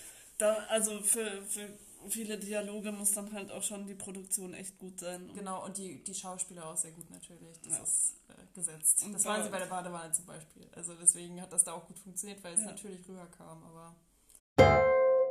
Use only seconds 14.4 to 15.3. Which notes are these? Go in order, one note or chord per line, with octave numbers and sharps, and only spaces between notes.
D2 C5